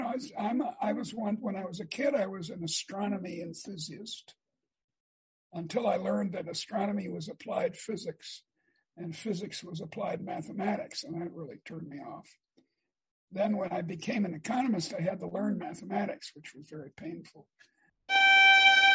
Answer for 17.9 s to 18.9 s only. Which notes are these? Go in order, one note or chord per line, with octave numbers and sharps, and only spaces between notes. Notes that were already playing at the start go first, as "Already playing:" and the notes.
G5